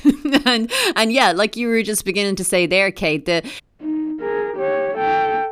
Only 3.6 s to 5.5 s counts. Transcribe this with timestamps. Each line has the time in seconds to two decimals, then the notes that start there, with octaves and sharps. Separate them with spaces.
3.81 D#4
4.20 G#4 A#4
4.56 G4 C#5
4.96 A4 G5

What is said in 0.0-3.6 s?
and and yeah, like you were just beginning to say there, Kate, the